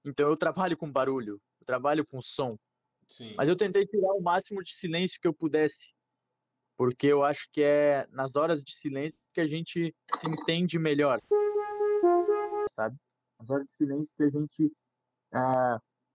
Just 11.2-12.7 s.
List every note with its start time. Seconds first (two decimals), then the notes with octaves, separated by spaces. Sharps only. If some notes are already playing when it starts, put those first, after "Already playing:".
11.31 G#4
11.55 G#4
11.80 G#4
12.03 F4
12.28 G#4
12.52 G#4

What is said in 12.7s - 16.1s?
sabe? Nas horas de silêncio que a gente é,